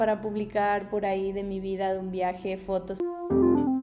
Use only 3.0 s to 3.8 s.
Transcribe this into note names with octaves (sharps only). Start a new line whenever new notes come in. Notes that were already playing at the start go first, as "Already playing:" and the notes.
Already playing: F4
F1 F2 C3 G3 G4
F4
D4
C4